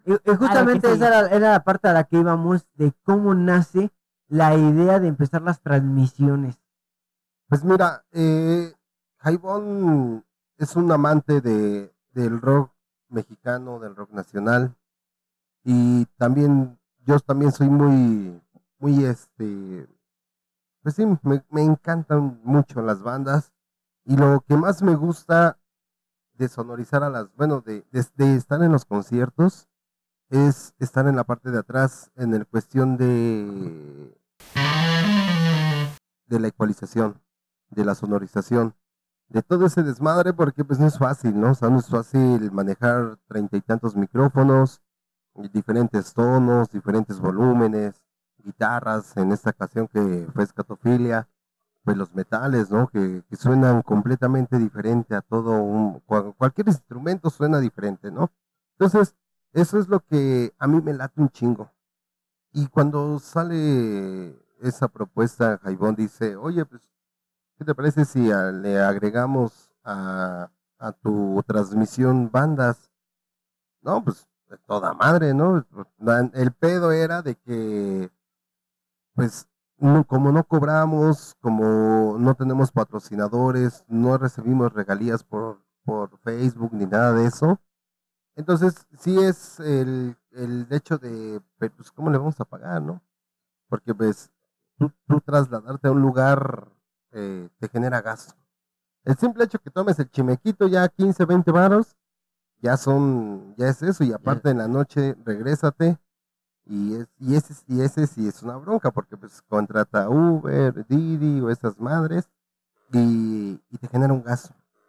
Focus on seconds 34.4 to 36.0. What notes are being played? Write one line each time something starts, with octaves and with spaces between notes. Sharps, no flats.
C#3
D3
D#3
E3
G#3
G3
F3
E3
D#3
D3